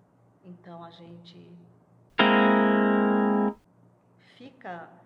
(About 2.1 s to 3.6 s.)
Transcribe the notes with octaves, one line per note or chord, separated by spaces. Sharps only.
G#3 A#3 C4 E4 A#4